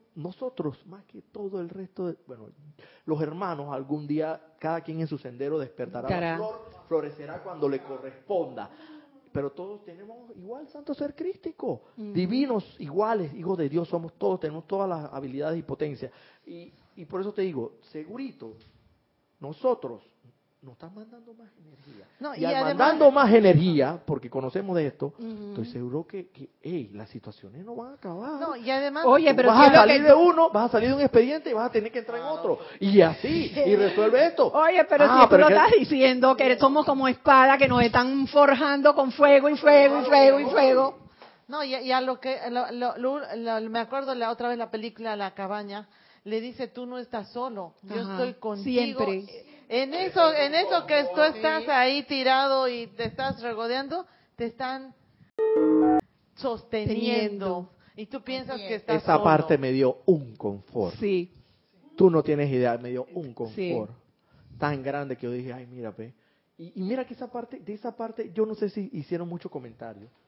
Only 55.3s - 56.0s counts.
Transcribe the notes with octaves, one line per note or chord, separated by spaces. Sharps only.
A4
D#4 B4
A4
F#5